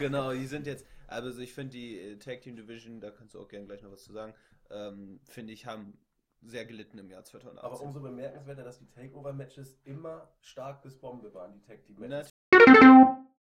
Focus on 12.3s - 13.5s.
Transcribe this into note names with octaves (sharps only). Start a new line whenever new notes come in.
F#4
A#4
C4
A4
C4